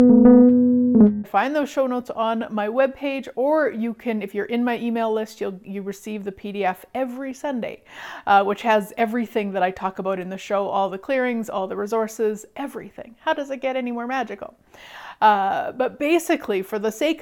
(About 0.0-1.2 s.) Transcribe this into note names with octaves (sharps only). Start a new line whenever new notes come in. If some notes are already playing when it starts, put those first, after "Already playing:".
Already playing: B3
A3
B3
A3
G#3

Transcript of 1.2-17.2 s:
find those show notes on my webpage or you can, if you're in my email list, you'll you receive the PDF every Sunday, uh, which has everything that I talk about in the show, all the clearings, all the resources, everything. How does it get any more magical? Uh, but basically, for the sake